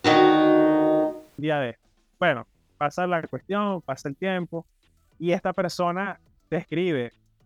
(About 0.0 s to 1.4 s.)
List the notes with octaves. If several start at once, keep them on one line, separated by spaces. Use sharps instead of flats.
D2 D#3 D#4 F#4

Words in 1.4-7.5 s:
día de Bueno, pasa la cuestión, pasa el tiempo y esta persona te escribe,